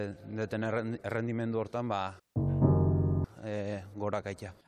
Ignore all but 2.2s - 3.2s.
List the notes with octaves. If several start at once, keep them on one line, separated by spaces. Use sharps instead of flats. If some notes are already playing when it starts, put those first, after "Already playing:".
F#1
F#2 D#3 G3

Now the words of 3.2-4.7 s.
e, gorakaitea.